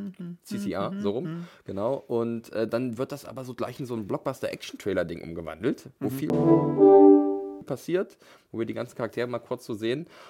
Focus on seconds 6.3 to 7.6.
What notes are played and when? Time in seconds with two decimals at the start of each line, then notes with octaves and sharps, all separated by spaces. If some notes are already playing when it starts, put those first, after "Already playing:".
Already playing: E2 D3 B3
6.44 E4 A4
6.78 D4 G4